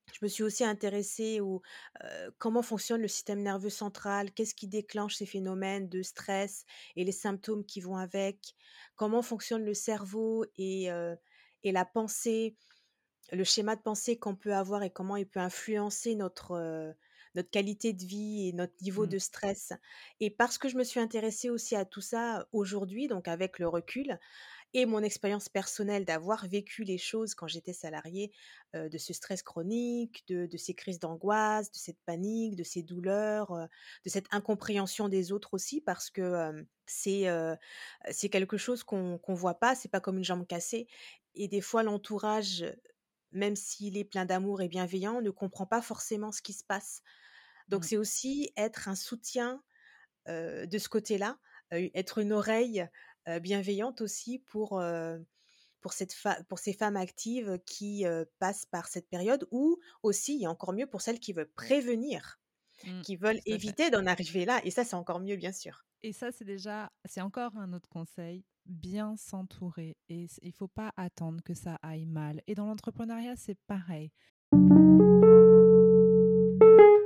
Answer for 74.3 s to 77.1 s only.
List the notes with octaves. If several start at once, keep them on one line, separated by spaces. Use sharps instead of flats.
F2 C#3 F#3 D4
D4
D#4
G#4
A4
A4
G#4